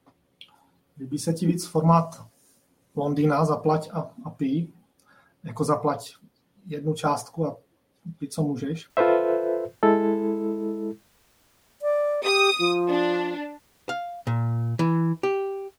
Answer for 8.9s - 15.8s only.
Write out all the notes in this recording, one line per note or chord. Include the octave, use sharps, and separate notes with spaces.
F4 A4 B4 C5 E5
G#3 E4 A4
D5
G4 D#6
F3
D4
F5
A#2
E3
G4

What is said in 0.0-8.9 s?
Líbí se ti víc formát Londýna, zaplať a, a pí, jako zaplať jednu částku a pí, co můžeš,